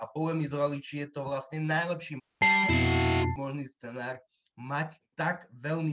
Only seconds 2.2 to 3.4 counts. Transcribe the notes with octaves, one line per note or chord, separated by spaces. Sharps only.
G3 A5 C7
F2 B2 E4 F#4